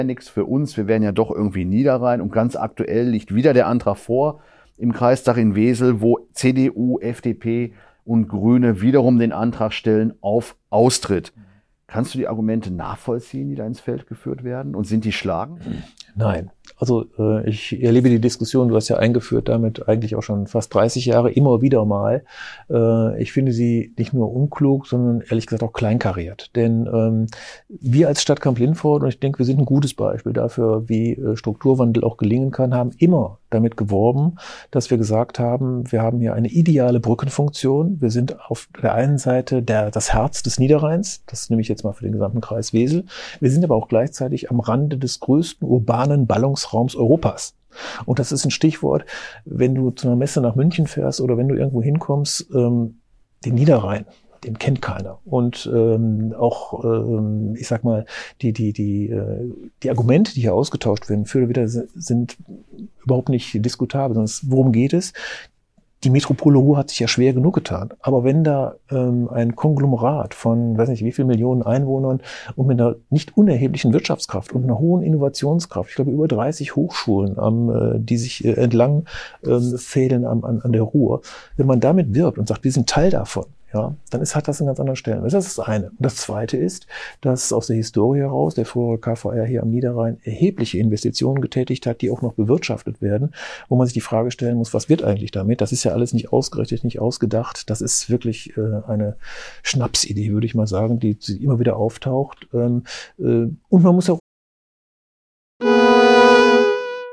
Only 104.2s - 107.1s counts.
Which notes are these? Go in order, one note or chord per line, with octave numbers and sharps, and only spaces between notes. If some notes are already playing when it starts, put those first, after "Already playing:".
A#3 B3 G#4 B4